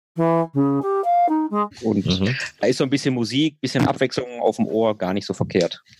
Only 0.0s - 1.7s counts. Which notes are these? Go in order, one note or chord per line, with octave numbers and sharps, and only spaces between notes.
E3
C#3
G4
F5
D#4
G#3